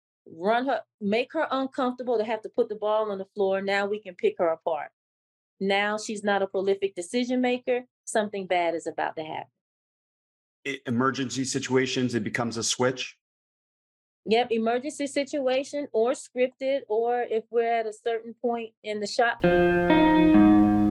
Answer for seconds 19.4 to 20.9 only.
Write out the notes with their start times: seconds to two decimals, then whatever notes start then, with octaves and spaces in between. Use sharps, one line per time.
19.44 F3
19.90 D#4
20.34 G#2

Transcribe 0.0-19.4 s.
run her, make her uncomfortable to have to put the ball on the floor. Now we can pick her apart. Now she's not a prolific decision maker. Something bad is about to happen. Emergency situations, it becomes a switch. Yep, emergency situation or scripted, or if we're at a certain point in the shot